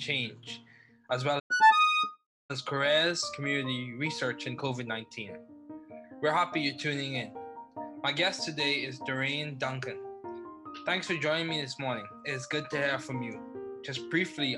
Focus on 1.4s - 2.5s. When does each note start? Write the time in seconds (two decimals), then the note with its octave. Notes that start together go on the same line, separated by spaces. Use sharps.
1.51 F#6
1.61 A5
1.72 D#6